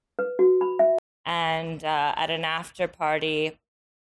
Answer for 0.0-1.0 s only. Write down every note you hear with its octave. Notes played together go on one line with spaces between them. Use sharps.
B4
F#4
B5
E5